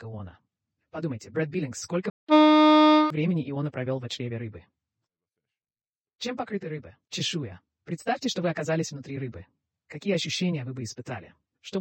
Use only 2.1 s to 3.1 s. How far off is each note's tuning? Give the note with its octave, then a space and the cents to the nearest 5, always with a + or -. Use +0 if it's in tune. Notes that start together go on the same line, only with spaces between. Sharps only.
D#4 -30